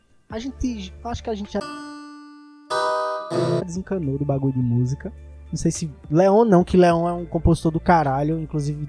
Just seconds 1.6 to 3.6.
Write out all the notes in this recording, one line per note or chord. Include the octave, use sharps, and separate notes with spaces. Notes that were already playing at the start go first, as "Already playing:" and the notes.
D4
D#4 G4 B4
F2 A2 C3 E3